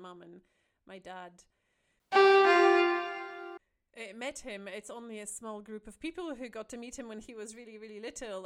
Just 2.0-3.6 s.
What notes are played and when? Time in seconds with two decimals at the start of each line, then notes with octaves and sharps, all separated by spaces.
2.13 G4
2.47 F4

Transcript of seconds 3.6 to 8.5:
met him, it's only a small group of people who got to meet him when he was really, really little.